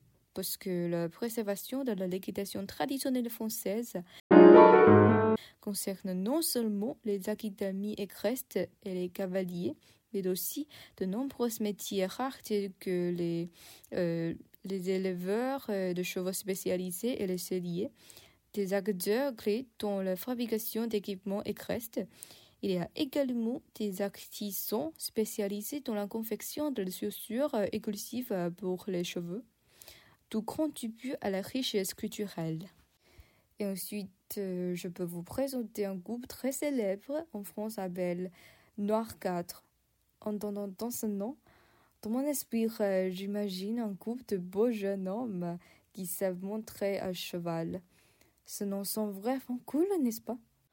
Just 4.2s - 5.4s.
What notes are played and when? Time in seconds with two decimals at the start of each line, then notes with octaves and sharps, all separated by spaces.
4.31 F#3 G#3 D4 D#4 F4 G#4
4.53 A4 A#4 D#5 A5 B5 C#6
4.72 F#4 A4 A#4
4.87 G#2
5.09 A3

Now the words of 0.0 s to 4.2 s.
Parce que la préservation de la traditionnelle française